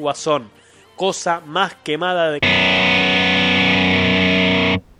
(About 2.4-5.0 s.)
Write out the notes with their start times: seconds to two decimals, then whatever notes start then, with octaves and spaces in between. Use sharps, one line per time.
2.43 F#2 B3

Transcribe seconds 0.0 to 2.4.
guasón cosa más quemada de